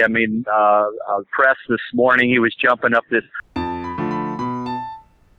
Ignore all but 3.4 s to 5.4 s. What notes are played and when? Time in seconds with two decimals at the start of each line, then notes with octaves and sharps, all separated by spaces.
3.56 F2 A5
3.84 B5
3.98 D3 F3 A3
4.11 B5
4.39 B2 B5
4.66 A5